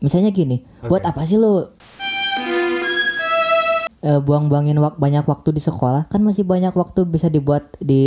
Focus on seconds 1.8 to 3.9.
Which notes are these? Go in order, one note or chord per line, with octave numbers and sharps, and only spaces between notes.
G5
B3 F4
G#6
E5